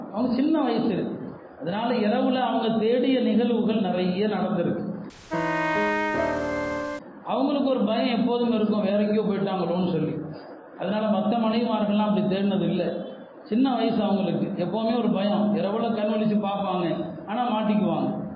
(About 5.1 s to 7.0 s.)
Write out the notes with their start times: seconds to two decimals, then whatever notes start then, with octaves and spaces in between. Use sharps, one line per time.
5.33 E3 D#4 C#5 B5 C6
5.75 G#3
6.14 D#1 D4 C5 E5 C6